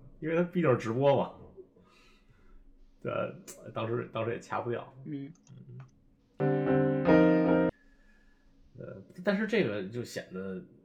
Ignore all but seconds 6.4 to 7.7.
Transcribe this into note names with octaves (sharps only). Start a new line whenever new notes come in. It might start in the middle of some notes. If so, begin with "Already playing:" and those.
Already playing: D3 G3 C4
D3 G3 C4
F3 C4 D#4 A#4
F3 C4 D#4 A#4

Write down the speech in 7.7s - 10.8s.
呃，但是这个就显得